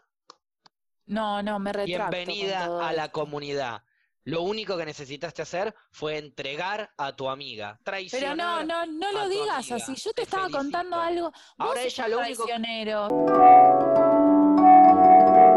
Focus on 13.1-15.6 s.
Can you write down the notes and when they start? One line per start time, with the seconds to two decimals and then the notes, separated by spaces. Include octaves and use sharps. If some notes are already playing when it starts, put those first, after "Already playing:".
Already playing: B2 E3 D4 B4
13.19 E4
13.27 G4
13.34 C#3 F#4
13.50 C#3
13.65 E4
13.80 E4
13.96 D4 E4
14.12 D4
14.27 G3
14.42 G3
14.57 E4 F#4
14.73 E4
14.84 F#2 E4 F#4
15.04 G3 F#4
15.20 A#3 E4
15.27 F#4
15.34 D3 G4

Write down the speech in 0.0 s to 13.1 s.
No, no, me retracto Bienvenida a la comunidad. Lo único que necesitaste hacer fue entregar a tu amiga. Pero Traicionar. no, no, no a lo digas amiga. así. Yo te, Te estaba felicito. contando algo. Vos Ahora ella lo único- traicionero.